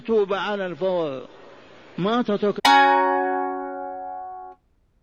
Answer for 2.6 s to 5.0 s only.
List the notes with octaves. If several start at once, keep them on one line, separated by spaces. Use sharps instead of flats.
C#4 F#4 G#5 A#5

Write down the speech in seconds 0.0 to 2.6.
نتوب على الفور. ما تترك